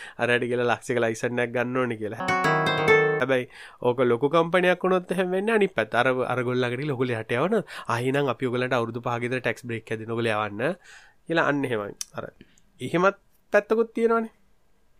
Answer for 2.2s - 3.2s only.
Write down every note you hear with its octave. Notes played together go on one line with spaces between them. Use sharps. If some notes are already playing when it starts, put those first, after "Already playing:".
Already playing: F#3 C4
F#4
D#3 E4
C5
D#3
A4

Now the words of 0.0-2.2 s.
අරට කියලා ලක්ෂක ලයිසන්නයක් ගන්න ඕන කියලා.